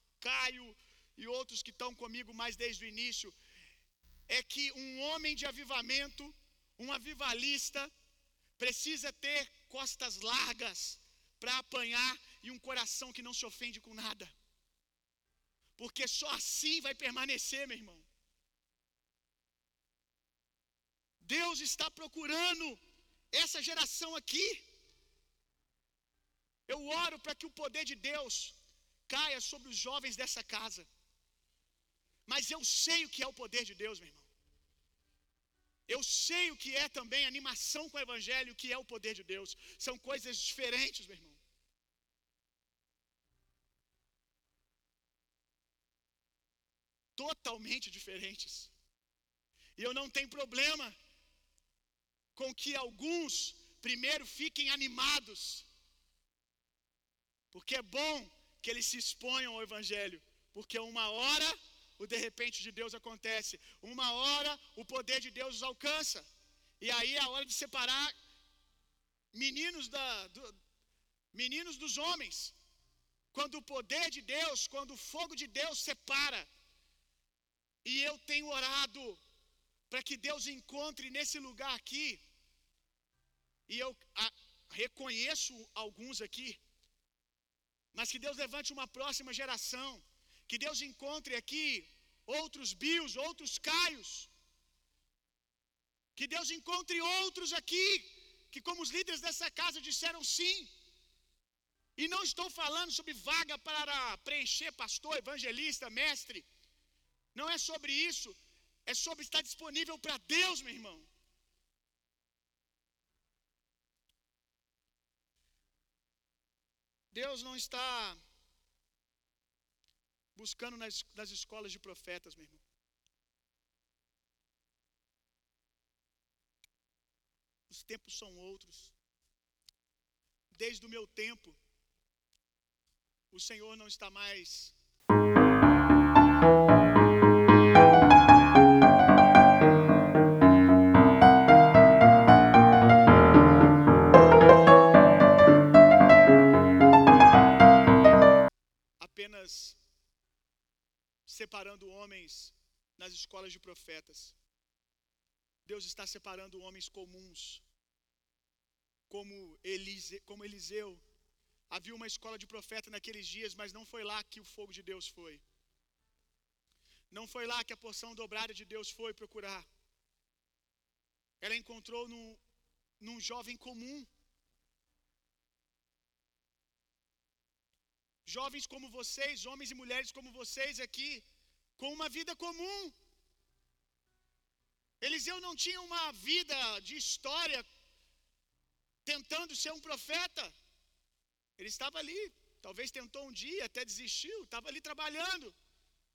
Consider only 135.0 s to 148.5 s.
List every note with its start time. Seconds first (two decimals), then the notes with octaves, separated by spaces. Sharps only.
135.10 G#2
135.36 G#1
135.62 D2
135.89 D2
136.15 D2 A5
136.42 E3
136.69 A#1
136.96 G#2
137.22 G#2
137.48 G#2
137.75 E3 G5
137.93 F#5
138.02 D2
138.10 G#5
138.28 D2 G#5
138.55 C#3 G5
138.82 G1 G5
138.99 F#5
139.08 G1
139.18 G5
139.35 G1 G5
139.61 D#3
139.88 G1
140.15 D#3
140.41 F#2
140.69 F#2
140.94 C2
141.21 C2 F#5
141.48 D#3 F5
141.74 C2 E5
142.01 A#2 F5
142.27 A#1 F#5
142.54 A#2 G5
142.72 F#5
142.82 A#2
142.89 F5
143.07 E1
143.34 D3
143.61 D3
143.87 E1
144.14 E3 C5
144.32 A#4
144.41 E3
144.49 C5
144.67 E3 C#5
144.94 G1 D5
145.20 G1 D5
145.38 D5
145.47 D3
145.74 G1 E5
145.91 F5
146.00 G1
146.09 E5
146.27 C#3
146.53 F#2
146.80 C#3 F5
146.93 A5
147.07 G#1 G#5
147.20 G#5
147.33 C2 F#5
147.60 C2 F5
147.87 C2
148.04 D#5
148.13 C2
148.22 D5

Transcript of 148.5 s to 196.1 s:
apenas separando homens nas escolas de profetas. Deus está separando homens comuns, como, Elise, como Eliseu. Havia uma escola de profeta naqueles dias, mas não foi lá que o fogo de Deus foi. Não foi lá que a porção dobrada de Deus foi procurar. Ela encontrou num, num jovem comum. Jovens como vocês, homens e mulheres como vocês aqui, com uma vida comum. Eliseu não tinha uma vida de história tentando ser um profeta. Ele estava ali, talvez tentou um dia, até desistiu, estava ali trabalhando.